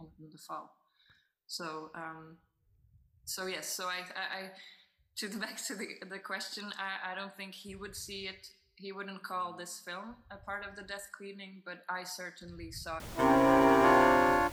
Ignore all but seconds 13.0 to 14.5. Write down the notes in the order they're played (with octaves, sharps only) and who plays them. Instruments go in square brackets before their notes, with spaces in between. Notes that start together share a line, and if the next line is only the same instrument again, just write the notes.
[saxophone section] C3 [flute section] C#4 A#4 G5 [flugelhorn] E4
[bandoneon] D4 F4 C#5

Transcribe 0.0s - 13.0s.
in the fall. So um, so yes so I, I, I to the back to the, the question I, I don't think he would see it he wouldn't call this film a part of the death cleaning but I certainly saw